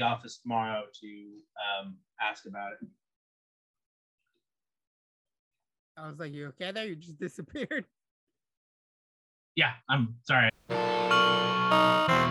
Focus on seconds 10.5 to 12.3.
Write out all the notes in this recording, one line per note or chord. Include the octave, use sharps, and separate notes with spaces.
B1 A#2 A4
C#6 F6 F#7
D#4
E2 B2 C4